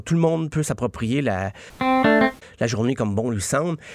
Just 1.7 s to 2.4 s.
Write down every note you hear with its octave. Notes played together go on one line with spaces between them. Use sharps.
C4
A3 D4
C4